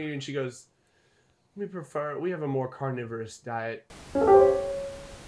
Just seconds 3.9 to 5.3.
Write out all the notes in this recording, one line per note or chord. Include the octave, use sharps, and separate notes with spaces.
C#4
A4
G4
C5
C#5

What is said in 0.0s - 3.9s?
at you and she goes, "We prefer. We have a more carnivorous diet.